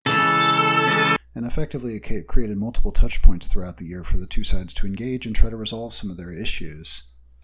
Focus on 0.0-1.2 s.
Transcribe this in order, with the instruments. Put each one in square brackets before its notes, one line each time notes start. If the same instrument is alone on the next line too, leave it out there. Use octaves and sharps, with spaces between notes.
[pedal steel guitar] C#3 E3 G#3 C#4 [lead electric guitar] A4
[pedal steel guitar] C#3 E3 G#3 C#4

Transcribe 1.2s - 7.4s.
And effectively, it created multiple touch points throughout the year for the two sides to engage and try to resolve some of their issues.